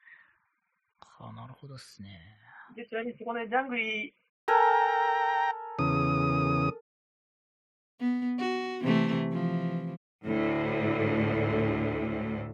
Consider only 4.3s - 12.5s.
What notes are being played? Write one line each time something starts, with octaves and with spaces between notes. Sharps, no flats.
A4 A#4 G5 G#5 A#5
E2 C#3 D#6
B3
F#4
C3 E3 A3
E3 F3
D2 A2